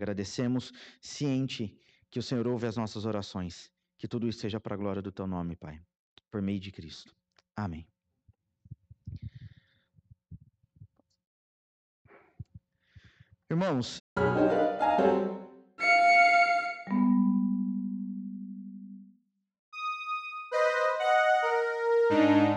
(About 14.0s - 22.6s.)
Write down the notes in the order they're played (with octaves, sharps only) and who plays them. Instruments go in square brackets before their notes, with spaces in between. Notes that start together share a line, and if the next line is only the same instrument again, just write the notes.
[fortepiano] B1 G#4 C#5 B5 F6
D#4 G4 C5 C#5 D#5
B4 D5 D#5 F5
D#5 F5 G#5 A#5
F#3 G3 C4 A4 C5 C#5
[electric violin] F5 C#7
[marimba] G3 G#3 B3
[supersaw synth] D#6
B4 C5 D#5
D#5 F#5
A#4
G#2 D4 D#4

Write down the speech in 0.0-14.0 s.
agradecemos, ciente que o Senhor ouve as nossas orações. Que tudo isso seja para a glória do teu nome, Pai, por meio de Cristo. Amém. Irmãos,